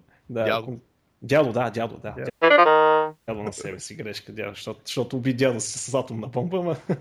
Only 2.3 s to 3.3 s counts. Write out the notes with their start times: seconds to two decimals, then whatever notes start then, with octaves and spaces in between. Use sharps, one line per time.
2.42 E3
2.50 D4
2.58 F3
2.65 D#3